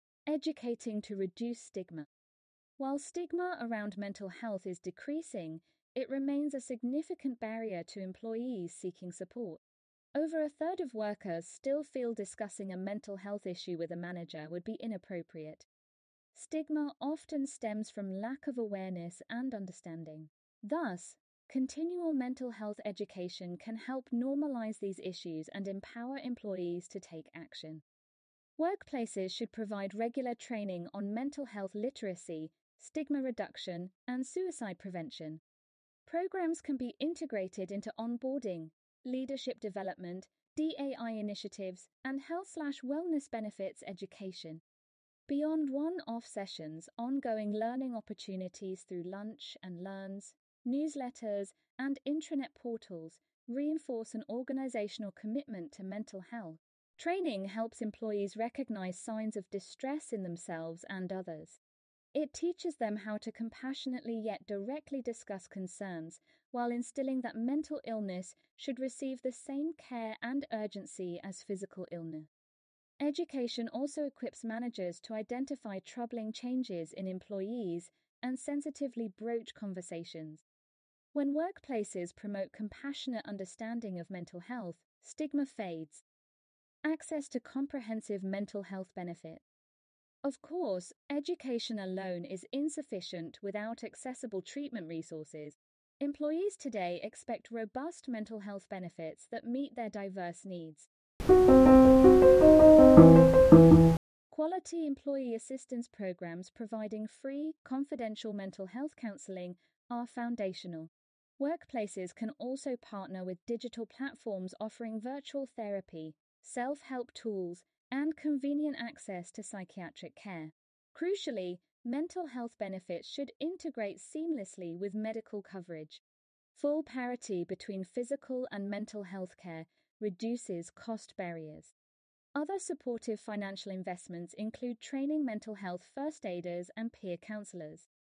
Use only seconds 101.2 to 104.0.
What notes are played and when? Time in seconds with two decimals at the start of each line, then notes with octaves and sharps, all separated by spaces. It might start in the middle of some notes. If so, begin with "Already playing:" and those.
101.29 F#4
101.48 C4
101.66 C4
101.85 C5
102.04 F#4
102.22 C5
102.41 D#4
102.59 D#4
102.78 C4
102.97 E3
103.16 C5
103.34 C5
103.52 E3
103.71 E3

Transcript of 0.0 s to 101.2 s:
educating to reduce stigma. While stigma around mental health is decreasing, it remains a significant barrier to employees seeking support. Over a third of workers still feel discussing a mental health issue with a manager would be inappropriate. Stigma often stems from lack of awareness and understanding. Thus, continual mental health education can help normalize these issues and empower employees to take action. Workplaces should provide regular training on mental health literacy stigma reduction, and suicide prevention. Programs can be integrated into onboarding, leadership development, DAI initiatives, and health slash wellness benefits education. Beyond one-off sessions, ongoing learning opportunities through lunch and learns, newsletters, and intranet portals reinforce an organizational commitment to mental health. Training helps employees recognize signs of distress in themselves and others. It teaches them how to compassionately yet directly discuss concerns, while instilling that mental illness should receive the same care and urgency as physical illness. Education also equips managers to identify troubling changes in employees and sensitively broach conversations. When workplaces promote compassionate understanding of mental health, stigma fades. Access to comprehensive mental health benefits. Of course, education alone is insufficient without accessible treatment resources. Employees today expect robust mental health benefits that meet their diverse needs.